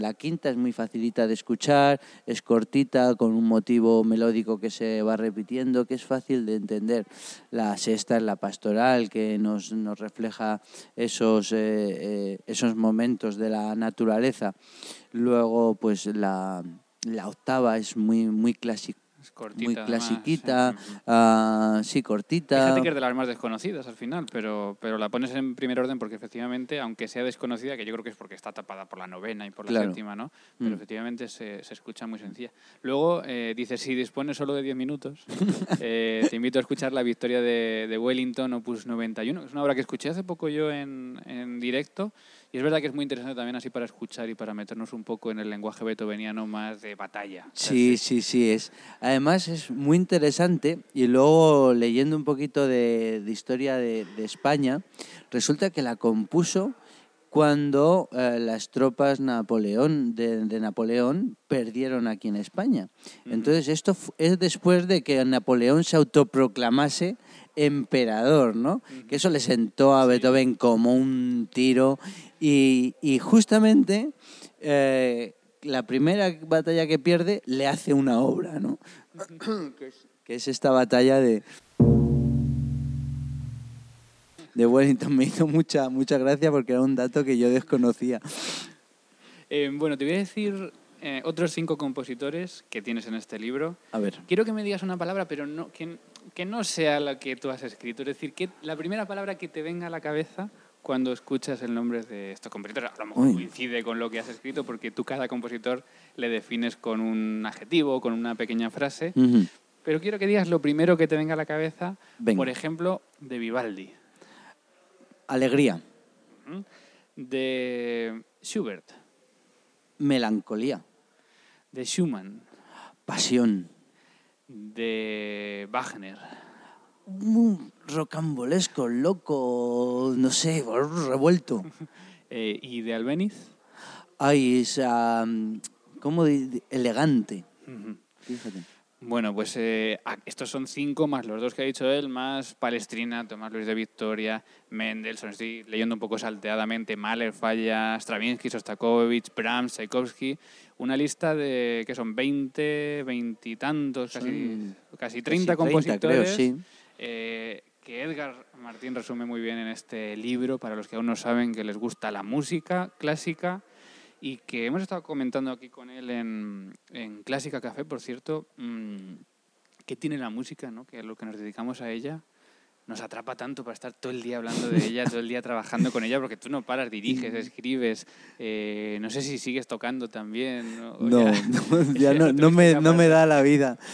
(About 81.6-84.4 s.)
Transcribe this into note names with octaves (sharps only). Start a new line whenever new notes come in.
D2 A#2 C#3